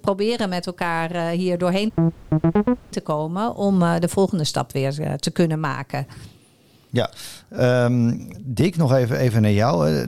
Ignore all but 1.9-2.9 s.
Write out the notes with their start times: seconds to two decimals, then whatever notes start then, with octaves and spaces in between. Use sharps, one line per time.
1.98 E3
2.32 D#3
2.44 E3
2.55 G#3
2.67 B3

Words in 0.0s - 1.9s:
proberen met elkaar hier doorheen